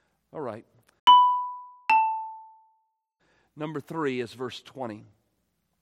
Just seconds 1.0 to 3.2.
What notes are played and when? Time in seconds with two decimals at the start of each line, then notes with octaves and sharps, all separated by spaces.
1.07 B5
1.90 A5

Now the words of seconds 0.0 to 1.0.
All right.